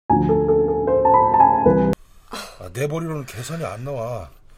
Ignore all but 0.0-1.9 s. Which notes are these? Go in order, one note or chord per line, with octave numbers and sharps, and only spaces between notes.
D2 D3 F3 G#5
A4
A4
A4
C5
A5
B5
A5
G#5
C2 C3 E3 B4